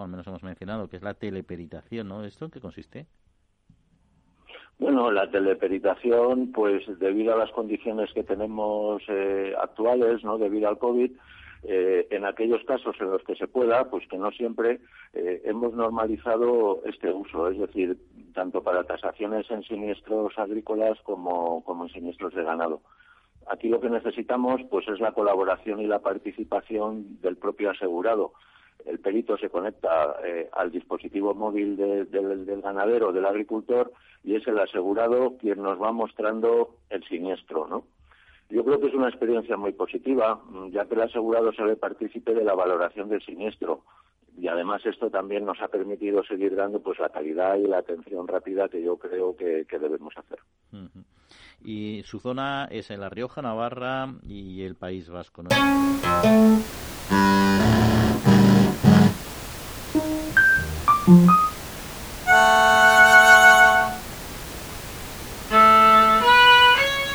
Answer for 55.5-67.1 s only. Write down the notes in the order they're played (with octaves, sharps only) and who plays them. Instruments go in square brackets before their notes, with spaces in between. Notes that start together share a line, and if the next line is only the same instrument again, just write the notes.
[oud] C#4
F2
A3
[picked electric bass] G2
D#1 A2
D2 A#2 G3
G#2 D3 F#3 G#3
[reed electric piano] D#4
G6
D#2
D6
F3
D#6
[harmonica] A3 F#5
[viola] A3
B4
C#5